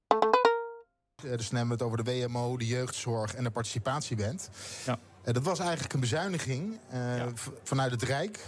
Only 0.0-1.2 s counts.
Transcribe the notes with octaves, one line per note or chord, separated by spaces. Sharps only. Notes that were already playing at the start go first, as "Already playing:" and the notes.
A3
A3
B4
A#4